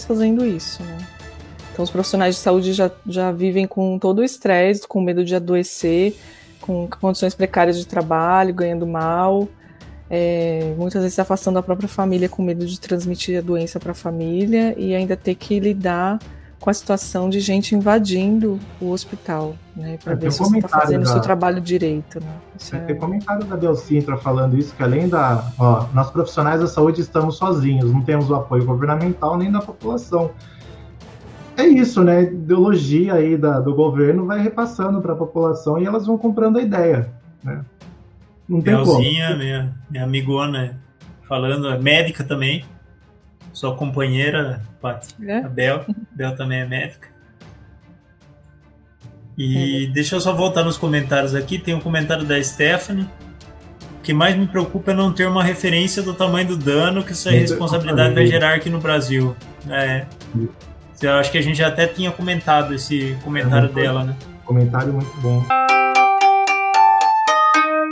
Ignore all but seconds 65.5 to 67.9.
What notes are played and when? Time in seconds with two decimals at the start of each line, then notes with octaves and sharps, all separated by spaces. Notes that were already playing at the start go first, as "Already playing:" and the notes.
Already playing: C4
65.69 G4
65.95 G4
66.21 G4
66.47 G4
66.74 A5
67.01 A5
67.27 D#5
67.54 D#4